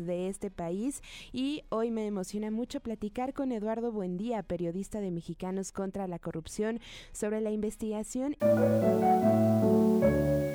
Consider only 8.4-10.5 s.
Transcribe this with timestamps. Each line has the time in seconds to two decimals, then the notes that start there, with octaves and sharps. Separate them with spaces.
8.41 A2 D5
8.57 B4
8.61 C#5
8.81 F#3 A3 E5
9.02 F#5
9.21 A2 E5
9.62 F#3 A3
10.02 D2 C#5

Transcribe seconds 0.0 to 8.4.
de este país y hoy me emociona mucho platicar con Eduardo Buendía, periodista de Mexicanos contra la Corrupción, sobre la investigación